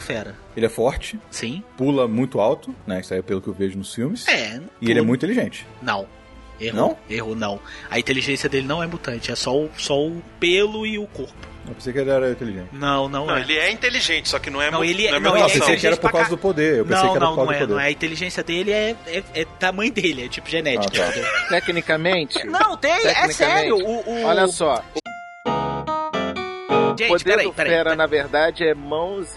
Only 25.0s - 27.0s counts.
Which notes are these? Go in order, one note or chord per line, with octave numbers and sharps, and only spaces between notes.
F5
C#2 E3 B3 A#5
D#4
F2 G3 D5 E5
F#4 D6
F#2 A#2 C#3 G#3 A#3 D#6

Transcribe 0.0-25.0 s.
Fera? Ele é forte, Sim. pula muito alto, né? Isso aí é pelo que eu vejo nos filmes. É. E ele é muito inteligente. Não. Errou. Não? Errou, não. A inteligência dele não é mutante, é só o, só o pelo e o corpo. Eu pensei que ele era inteligente. Não, não, Não, é. ele é inteligente, só que não é Não, ele é- não é não, eu é mutação. pensei que era por inteligente causa do poder. Eu pensei não, que era não, por causa não do é, poder. não é. A inteligência dele é, é, é tamanho dele, é tipo genética. Ah, tá. Tecnicamente. Não, tem, é sério. O, o- Olha só, o